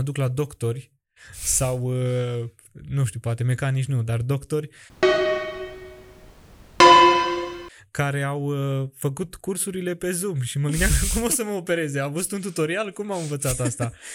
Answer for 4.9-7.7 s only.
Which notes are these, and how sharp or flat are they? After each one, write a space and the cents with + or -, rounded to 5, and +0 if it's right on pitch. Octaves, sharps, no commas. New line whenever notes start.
F#4 +10 D#5 +0
F4 +0 C5 -10 B5 +25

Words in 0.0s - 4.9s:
duc la doctori sau, uh, nu știu, poate mecanici nu, dar doctori